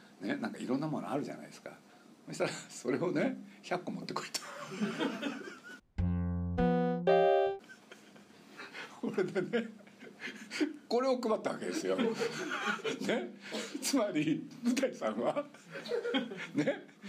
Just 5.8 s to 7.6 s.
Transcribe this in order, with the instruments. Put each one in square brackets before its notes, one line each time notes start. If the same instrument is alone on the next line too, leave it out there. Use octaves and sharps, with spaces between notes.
[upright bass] F2
[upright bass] F3 [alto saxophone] B3
[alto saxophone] G4 [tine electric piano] C#5 D#5 F5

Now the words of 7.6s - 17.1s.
これでねこれを配ったわけですよ。ね、つまり舞台さんはね。